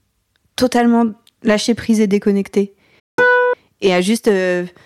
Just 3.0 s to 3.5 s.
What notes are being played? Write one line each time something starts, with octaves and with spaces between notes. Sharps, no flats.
B4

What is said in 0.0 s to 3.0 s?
totalement lâcher prise et déconnecter